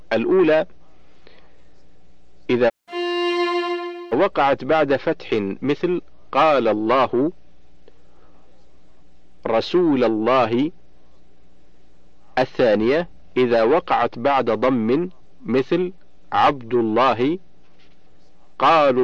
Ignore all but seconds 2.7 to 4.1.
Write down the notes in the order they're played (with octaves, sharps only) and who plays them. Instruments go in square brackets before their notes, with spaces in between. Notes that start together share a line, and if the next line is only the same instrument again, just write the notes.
[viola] F4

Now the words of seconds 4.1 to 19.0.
وقعت بعد فتح مثل قال الله رسول الله الثانية إذا وقعت بعد ضم مثل عبد الله قالوا